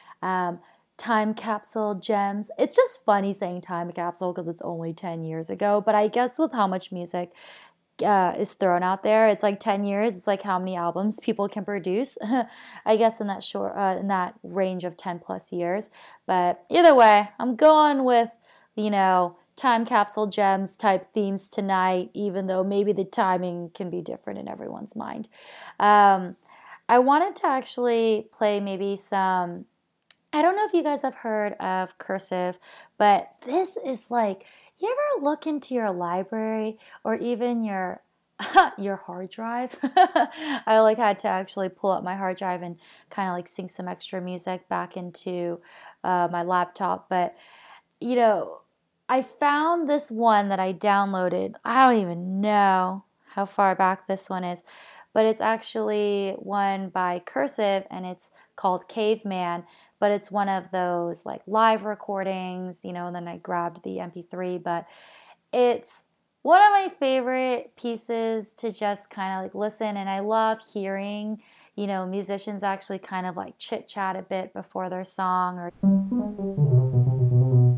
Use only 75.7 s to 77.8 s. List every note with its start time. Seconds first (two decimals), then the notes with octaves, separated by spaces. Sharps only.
75.83 G3
76.11 B3
76.19 G#3
76.38 G3
76.57 D3
76.64 C3
76.70 B2
76.77 C3
76.93 B2
77.07 C3
77.19 B2
77.31 B2
77.41 C3
77.51 B2